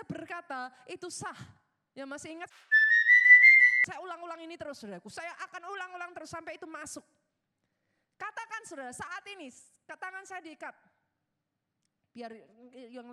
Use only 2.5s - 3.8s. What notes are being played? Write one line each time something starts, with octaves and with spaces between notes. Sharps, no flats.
A6
A#6
B6
B6
C7
B6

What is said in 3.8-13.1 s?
saya ulang-ulang ini terus saudaraku. Saya akan ulang-ulang terus sampai itu masuk. Katakan saudara saat ini tangan saya diikat. Biar yang